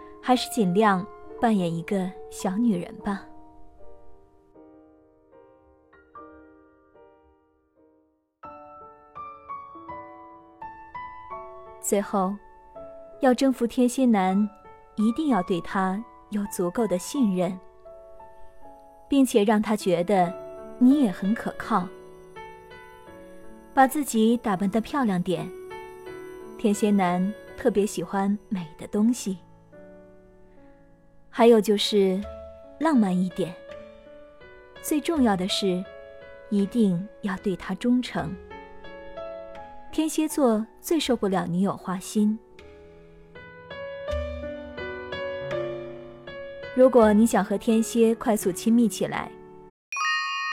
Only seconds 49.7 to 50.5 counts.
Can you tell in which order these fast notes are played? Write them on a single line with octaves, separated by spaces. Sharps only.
D#7 C#6 D#6 A#6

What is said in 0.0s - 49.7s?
还是尽量。扮演一个小女人吧。最后，要征服天蝎男，一定要对他有足够的信任，并且让他觉得你也很可靠。把自己打扮的漂亮点，天蝎男特别喜欢美的东西。还有就是浪漫一点。最重要的是，一定要对他忠诚。天蝎座最受不了女友花心。如果你想和天蝎快速亲密起来，